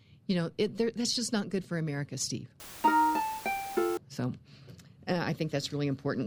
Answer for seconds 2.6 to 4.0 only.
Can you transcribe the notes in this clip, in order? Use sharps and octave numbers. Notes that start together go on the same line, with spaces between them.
D#4 A#4 A#5
A5
G5
F4 A4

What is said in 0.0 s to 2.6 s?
You know, it, that's just not good for America, Steve.